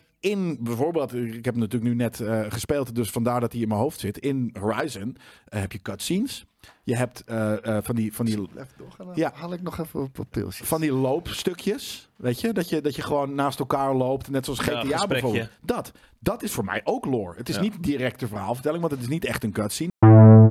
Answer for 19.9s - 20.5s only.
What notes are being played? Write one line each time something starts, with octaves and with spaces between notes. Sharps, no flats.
A2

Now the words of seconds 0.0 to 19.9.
in bijvoorbeeld, ik heb hem natuurlijk nu net eh, gespeeld, dus vandaar dat hij in mijn hoofd zit. In Horizon eh, heb je cutscenes. Je hebt eh, eh, van, die, van, die, doorgaan, Ja. haal ik nog even op van die loopstukjes. Weet je? Dat, je? dat je gewoon naast elkaar loopt. Net zoals GTA bijvoorbeeld. Dat. Dat is voor mij ook lore. Het is Ja. niet directe verhaalvertelling, want het is niet echt een cutscene.